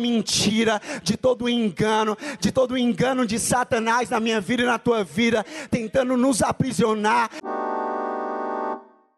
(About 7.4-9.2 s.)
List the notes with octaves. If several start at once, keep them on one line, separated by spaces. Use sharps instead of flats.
A3 B3 D4 D#4 F#4 G4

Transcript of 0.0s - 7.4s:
mentira, de todo engano, de todo engano de Satanás na minha vida e na tua vida, tentando nos aprisionar,